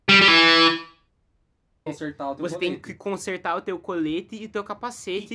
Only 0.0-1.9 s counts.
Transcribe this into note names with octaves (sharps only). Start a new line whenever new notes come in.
G3
G3
E3